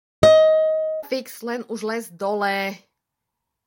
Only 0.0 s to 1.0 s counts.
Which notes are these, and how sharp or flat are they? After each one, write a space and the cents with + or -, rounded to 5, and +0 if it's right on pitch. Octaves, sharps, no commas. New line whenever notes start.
D#5 +20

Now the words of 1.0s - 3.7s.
fix, len už les dole.